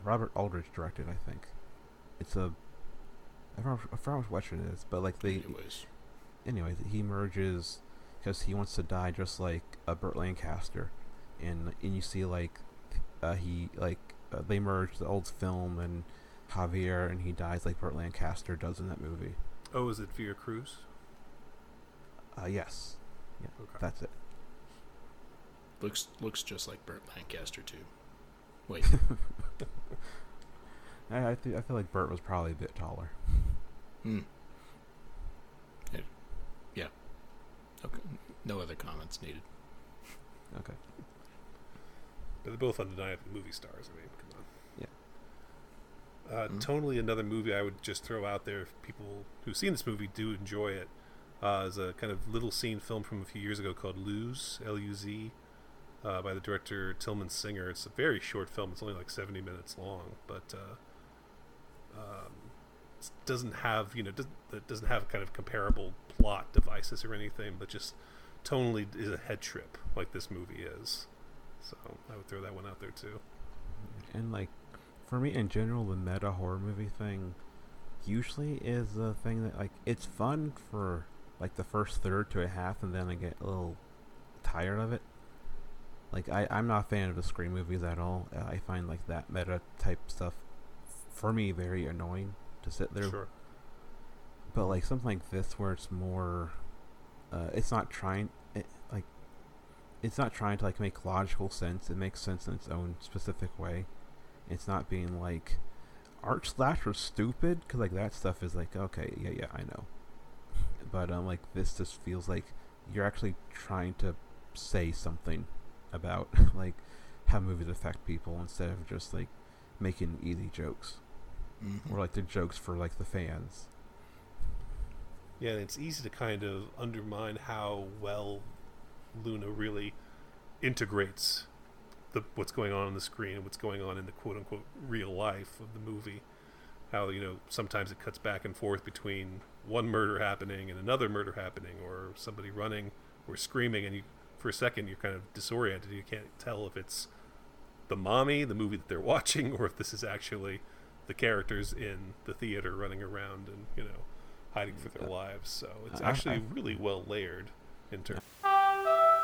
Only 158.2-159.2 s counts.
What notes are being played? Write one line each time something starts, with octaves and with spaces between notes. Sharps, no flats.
G4
E5